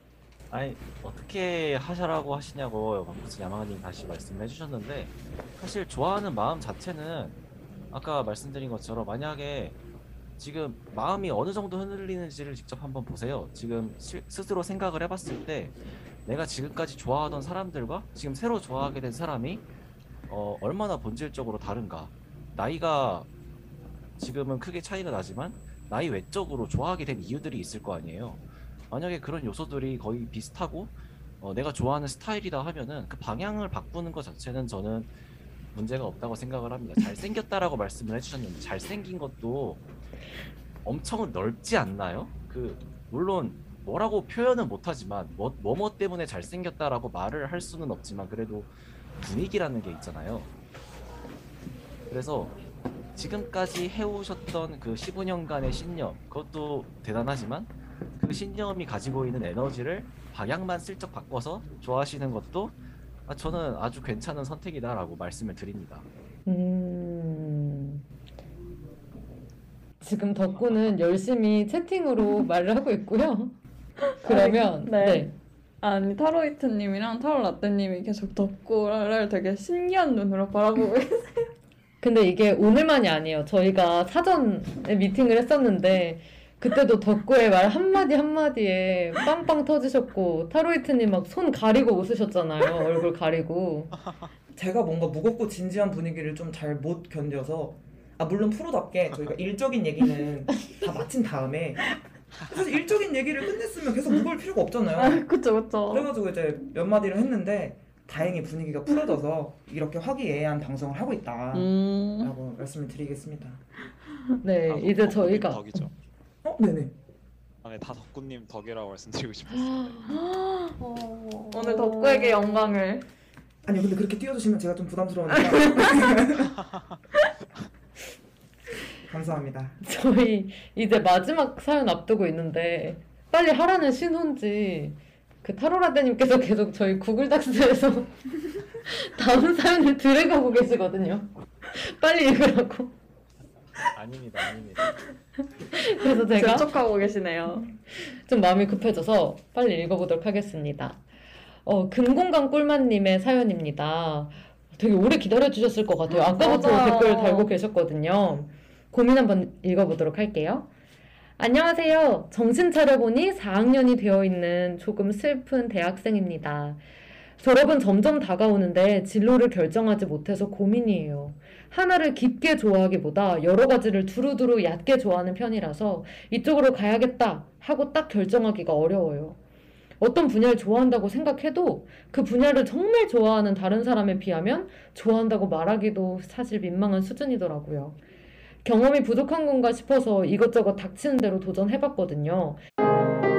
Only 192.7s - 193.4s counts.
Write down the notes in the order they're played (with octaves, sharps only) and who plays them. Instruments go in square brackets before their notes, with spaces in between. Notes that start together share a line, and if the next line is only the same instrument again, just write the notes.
[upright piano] C3 D#3 G#3 C4 [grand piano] G#4
[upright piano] D#3 [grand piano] G4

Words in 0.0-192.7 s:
아니 어떻게 하셔라고 하시냐고 무슨 야마가님 다시 말씀해 주셨는데 사실 좋아하는 마음 자체는 아까 말씀드린 것처럼 만약에 지금 마음이 어느 정도 흔들리는지를 직접 한번 보세요. 지금 시- 스스로 생각을 해봤을 때 내가 지금까지 좋아하던 사람들과 지금 새로 좋아하게 된 사람이 어, 얼마나 본질적으로 다른가. 나이가 지금은 크게 차이가 나지만 나이 외적으로 좋아하게 된 이유들이 있을 거 아니에요. 만약에 그런 요소들이 거의 비슷하고 어, 내가 좋아하는 스타일이다 하면은 그 방향을 바꾸는 것 자체는 저는 문제가 없다고 생각을 합니다. 잘생겼다라고 말씀을 해주셨는데 잘생긴 것도 엄청 넓지 않나요? 그 물론 뭐라고 표현은 못하지만 뭐 뭐뭐 때문에 잘생겼다라고 말을 할 수는 없지만 그래도 분위기라는 게 있잖아요. 그래서 지금까지 해오셨던 그 15년간의 신념 그것도 대단하지만 그 신념이 가지고 있는 에너지를 방향만 슬쩍 바꿔서 좋아하시는 것도 아, 저는 아주 괜찮은 선택이다라고 말씀을 드립니다. 음... 지금 덕구는 열심히 채팅으로 말을 하고 있고요. 그러면 네. 네. 아니 타로이트님이랑 타로라떼님이 계속 덕구를 되게 신기한 눈으로 바라보고 계세요. 근데 이게 오늘만이 아니에요. 저희가 사전에 미팅을 했었는데 그때도 덕구의 말 한마디 한마디에 빵빵 터지셨고 타로이트님 막 손 가리고 웃으셨잖아요. 얼굴 가리고. 제가 뭔가 무겁고 진지한 분위기를 좀 잘 못 견뎌서 아 물론 프로답게 저희가 일적인 얘기는 다 마친 다음에 사실 일적인 얘기를 끝냈으면 계속 무거울 필요가 없잖아요. 아 그쵸 그쵸. 그래가지고 이제 몇 마디를 했는데 다행히 분위기가 풀어져서 이렇게 화기애애한 방송을 하고 있다라고 음. 말씀을 드리겠습니다. 네, 아, 이제 저희가 덕이죠. 어, 네네. 아, 네, 다 덕구님 덕이라고 말씀드리고 싶었어요. 오늘 덕구에게 영광을. 아니요, 근데 그렇게 띄워주시면 제가 좀 부담스러우니까. 감사합니다. 저희 이제 마지막 사연 앞두고 있는데 빨리 하라는 신호인지 그 타로라떼님께서 계속 저희 구글 닥스에서 다음 사연을 들어가고 계시거든요. 빨리 읽으라고. 아닙니다, 아닙니다. 그래서 제가 재촉하고 계시네요. 좀 마음이 급해져서 빨리 읽어보도록 하겠습니다. 어, 금공강 꿀맛님의 사연입니다. 되게 오래 기다려주셨을 것 같아요. 아까부터 맞아요. 댓글 달고 계셨거든요. 고민 한번 읽어보도록 할게요. 안녕하세요. 정신 차려보니 4학년이 되어 있는 조금 슬픈 대학생입니다. 졸업은 점점 다가오는데 진로를 결정하지 못해서 고민이에요. 하나를 깊게 좋아하기보다 여러 가지를 두루두루 얕게 좋아하는 편이라서 이쪽으로 가야겠다 하고 딱 결정하기가 어려워요. 어떤 분야를 좋아한다고 생각해도 그 분야를 정말 좋아하는 다른 사람에 비하면 좋아한다고 말하기도 사실 민망한 수준이더라고요. 경험이 부족한 건가 싶어서 이것저것 닥치는 대로 도전해봤거든요.